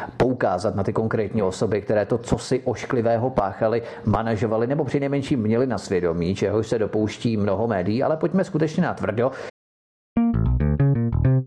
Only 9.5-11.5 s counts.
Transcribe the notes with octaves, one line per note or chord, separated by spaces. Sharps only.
A#3
A1
B1
D2
C#3
A#2
D#1
C3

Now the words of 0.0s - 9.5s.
poukázat na ty konkrétní osoby, které to co si ošklivého páchali, manažovali nebo přinejmenším měli na svědomí, čeho se dopouští mnoho médií, ale pojďme skutečně na tvrdo.